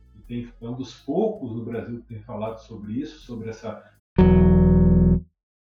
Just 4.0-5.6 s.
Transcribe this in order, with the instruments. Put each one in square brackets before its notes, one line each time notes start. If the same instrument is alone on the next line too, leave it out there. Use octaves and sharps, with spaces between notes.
[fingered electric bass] E1 E2 F#3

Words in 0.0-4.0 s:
e tem, é um dos poucos no Brasil que tem falado sobre isso, sobre essa